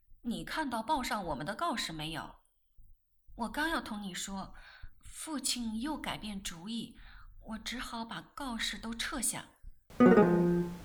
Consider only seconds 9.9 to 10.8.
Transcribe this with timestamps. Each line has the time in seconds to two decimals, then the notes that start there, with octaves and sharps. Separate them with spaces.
10.00 B3
10.06 F#3
10.11 A#3
10.17 G#3
10.22 F3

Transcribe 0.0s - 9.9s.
你看到报上我们的告示没有？我刚要同你说，父亲又改变主意，我只好把告示都撤下。